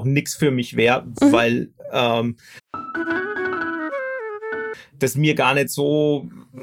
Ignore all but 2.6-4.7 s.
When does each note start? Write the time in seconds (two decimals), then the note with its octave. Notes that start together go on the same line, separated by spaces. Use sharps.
2.74 E6
2.95 E4 F#6
3.06 E4
3.10 F#6
3.16 F#4 G#6
3.26 G#4
3.36 F#4 G#6
3.45 F#6
3.53 E6
3.57 E4 F#6
3.79 D#4
3.91 C#5
3.98 C5
4.20 A4
4.29 G#4
4.41 A4
4.52 F#6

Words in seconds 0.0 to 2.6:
nix für mich wäre, mhm. weil ähm,